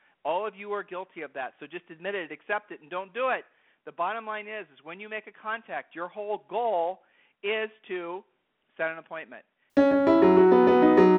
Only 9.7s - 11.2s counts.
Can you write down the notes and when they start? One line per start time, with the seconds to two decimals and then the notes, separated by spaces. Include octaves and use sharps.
9.77 C#4
9.91 C#4
10.07 E4
10.22 F#3
10.37 F#4
10.52 B3
10.67 B3
10.82 D#4
10.97 F#3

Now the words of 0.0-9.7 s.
All of you are guilty of that. So just admit it, accept it, and don't do it. The bottom line is, is when you make a contact, your whole goal is to set an appointment.